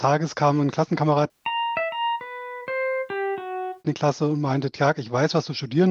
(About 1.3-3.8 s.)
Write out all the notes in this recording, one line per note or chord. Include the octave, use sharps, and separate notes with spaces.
A#5
E5
A#5
B4
C5
G4
F#4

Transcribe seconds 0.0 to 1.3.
Tages kam ein Klassenkamerad